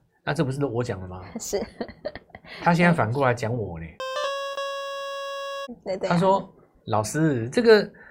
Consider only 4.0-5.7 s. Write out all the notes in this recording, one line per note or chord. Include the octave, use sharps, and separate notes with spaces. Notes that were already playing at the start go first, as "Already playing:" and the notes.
Already playing: C5
D5
C#5
C#5